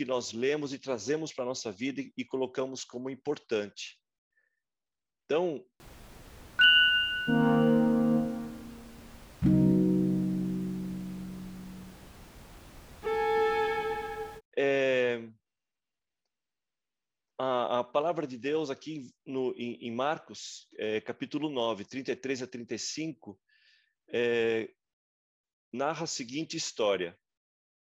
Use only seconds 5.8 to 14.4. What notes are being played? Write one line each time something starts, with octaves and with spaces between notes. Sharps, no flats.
F#6 F7 F#7
D#3 A#3 C4
C#3 F#3 B3 D#4
A4 G#5